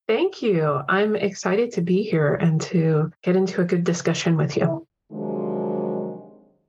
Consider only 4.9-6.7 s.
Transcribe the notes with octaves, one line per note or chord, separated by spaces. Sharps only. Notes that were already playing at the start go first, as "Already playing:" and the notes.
C3 D#3 F3 F#3 G#3 D4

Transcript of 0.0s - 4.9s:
Thank you. I'm excited to be here and to get into a good discussion with you.